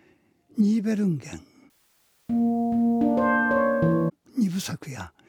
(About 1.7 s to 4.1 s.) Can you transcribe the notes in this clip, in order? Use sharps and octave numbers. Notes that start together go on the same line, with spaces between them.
A#3
A#3
D4
C5
C#5
E3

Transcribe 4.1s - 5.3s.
二部作や